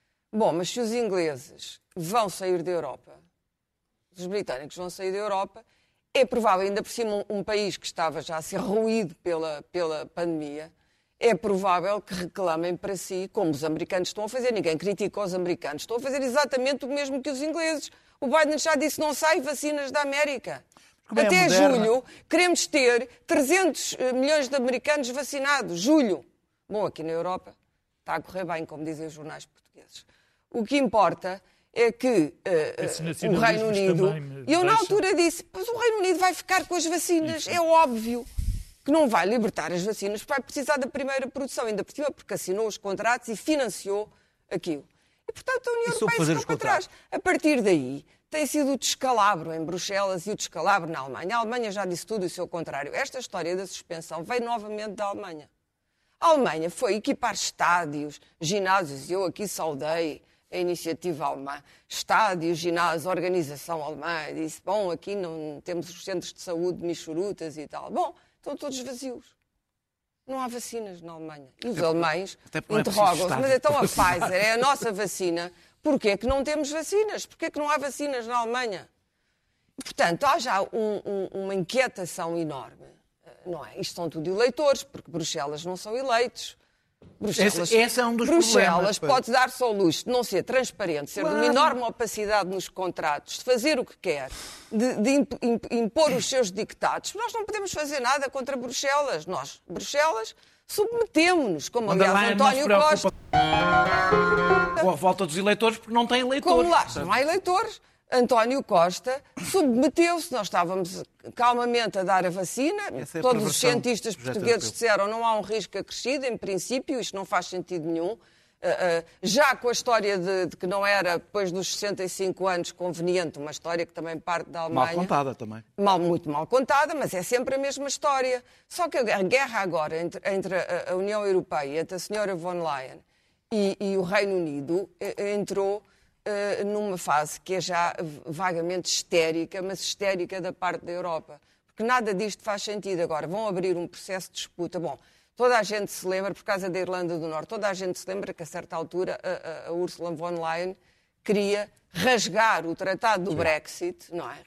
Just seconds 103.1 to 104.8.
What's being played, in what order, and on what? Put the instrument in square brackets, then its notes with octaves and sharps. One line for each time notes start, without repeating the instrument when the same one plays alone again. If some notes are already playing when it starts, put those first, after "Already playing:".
[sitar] D#3 [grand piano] F#5
[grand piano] G#5
[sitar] F3
[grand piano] F#5
[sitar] F#3
[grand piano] F5
[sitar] F3 [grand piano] G#4
[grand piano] G#4
[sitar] F3
[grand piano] F#4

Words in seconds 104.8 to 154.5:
com a volta dos eleitores porque não tem eleitores. Como lá, não há eleitores. António Costa submeteu-se, nós estávamos calmamente a dar a vacina, é a todos os cientistas portugueses disseram não há um risco acrescido, em princípio, isto não faz sentido nenhum. Uh, uh, já com a história de, de, que não era, depois dos 65 anos, conveniente, uma história que também parte da Alemanha. Mal contada também. Mal, muito mal contada, mas é sempre a mesma história. Só que a guerra agora entre, entre a União Europeia, entre a senhora von Leyen e, e o Reino Unido, eh, entrou uh, numa fase que é já vagamente histérica, mas histérica da parte da Europa. Porque nada disto faz sentido. Agora, vão abrir um processo de disputa. Bom, toda a gente se lembra, por causa da Irlanda do Norte, toda a gente se lembra que a certa altura a, a, a Ursula von Leyen queria rasgar o tratado do Brexit, não é?